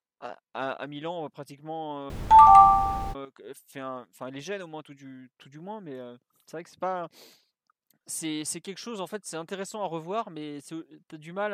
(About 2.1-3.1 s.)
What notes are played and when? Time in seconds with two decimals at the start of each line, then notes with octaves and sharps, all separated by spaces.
2.31 A5
2.39 D6
2.47 G5
2.55 D6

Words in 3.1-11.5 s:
euh, fait un- Enfin, les gêne au moins, tout du, tout du moins, mais euh, c'est vrai que c'est pas. C'est c'est quelque chose, en fait, c'est intéressant à revoir, mais tu as du mal